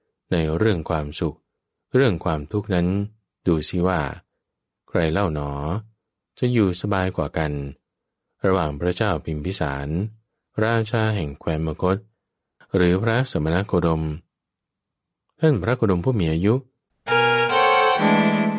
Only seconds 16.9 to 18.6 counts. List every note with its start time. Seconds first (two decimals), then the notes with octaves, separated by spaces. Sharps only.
17.07 B2 A#4 G#5 F6
17.51 A4 C5 C#5 F#5 G5
17.98 E3 G#3 A3 D4